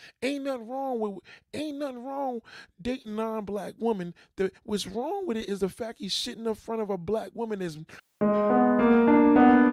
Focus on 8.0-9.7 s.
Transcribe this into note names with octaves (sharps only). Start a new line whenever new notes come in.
G#3
B3
A#3
D4
B3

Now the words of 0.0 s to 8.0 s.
Ain't nothing wrong with ain't nothing wrong dating non-black woman. The what's wrong with it is the fact he's sitting in front of a black woman is